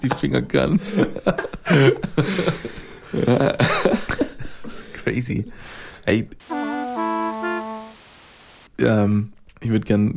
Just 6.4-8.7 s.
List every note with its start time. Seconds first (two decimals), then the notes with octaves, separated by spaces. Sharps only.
6.50 B3 D4 E4
6.63 A3
6.73 B3
6.96 A3 E4
7.42 F4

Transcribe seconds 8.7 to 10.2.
ähm, ich würde gern